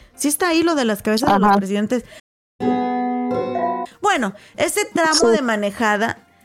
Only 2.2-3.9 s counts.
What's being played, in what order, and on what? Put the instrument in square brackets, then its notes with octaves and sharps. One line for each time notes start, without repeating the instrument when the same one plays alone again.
[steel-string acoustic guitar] B3 G#4
[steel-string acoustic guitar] F#4 C5 [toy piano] B4
[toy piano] F4 F5